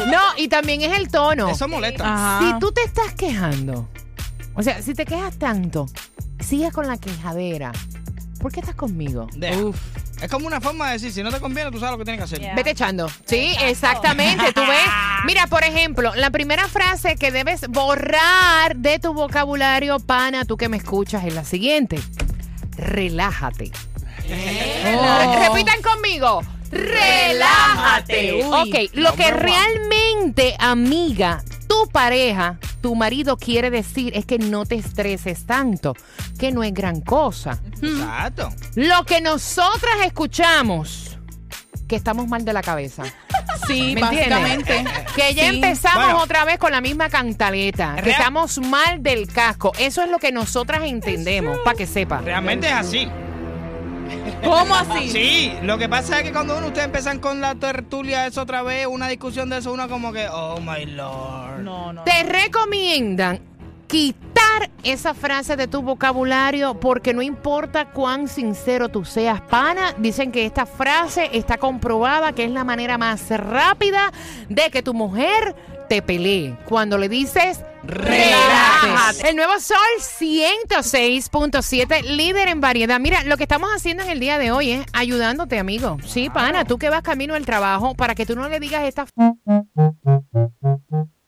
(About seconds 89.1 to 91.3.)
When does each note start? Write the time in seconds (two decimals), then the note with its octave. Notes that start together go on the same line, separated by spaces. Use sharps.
89.19 A#3
89.48 G#3
89.78 D#3
90.06 C#3
90.35 A#2
90.64 C#3
90.92 D#3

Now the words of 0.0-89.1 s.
No, y también es el tono. Eso molesta. Ajá. Si tú te estás quejando, o sea, si te quejas tanto, sigues con la quejadera. ¿Por qué estás conmigo? Deja. Es como una forma de decir, si no te conviene, tú sabes lo que tienes que hacer. Yeah. Vete echando. Sí, exactamente. Tú ves. Mira, por ejemplo, la primera frase que debes borrar de tu vocabulario, pana, tú que me escuchas, es la siguiente. Relájate. Oh. Repitan conmigo. Relájate. Uy. Ok, lo que realmente, amiga, tu pareja, tu marido quiere decir es que no te estreses tanto, que no es gran cosa. Exacto. Lo que nosotras escuchamos, que estamos mal de la cabeza. Sí, ¿Me entiendes? básicamente. Que ya Sí. empezamos Bueno. otra vez con la misma cantaleta. Que Real- estamos mal del casco. Eso es lo que nosotras entendemos, para que sepa. Realmente es así. ¿Cómo así? Sí, lo que pasa es que cuando uno ustedes empiezan con la tertulia eso otra vez, una discusión de eso, uno como que, oh my lord. No, no. Te recomiendan quitar esa frase de tu vocabulario porque no importa cuán sincero tú seas, pana. Dicen que esta frase está comprobada que es la manera más rápida de que tu mujer te pelee. Cuando le dices relájate. El nuevo Sol 106.7, líder en variedad. Mira, lo que estamos haciendo en el día de hoy es ayudándote, amigo. Sí, pana, tú que vas camino al trabajo para que tú no le digas estas